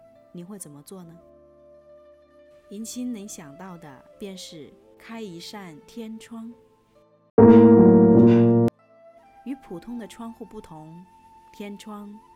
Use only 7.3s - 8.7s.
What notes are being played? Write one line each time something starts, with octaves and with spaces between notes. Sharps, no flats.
A2 A#3
F#3
A#2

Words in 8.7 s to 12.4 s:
与普通的窗户不同。天窗